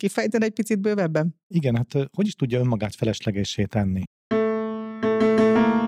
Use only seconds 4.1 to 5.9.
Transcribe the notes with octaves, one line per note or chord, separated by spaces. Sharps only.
A3
A3
A3
A3
A#3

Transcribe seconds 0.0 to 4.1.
Kifejted egy picit bővebben? Igen, hát hogy is tudja önmagát feleslegessé tenni?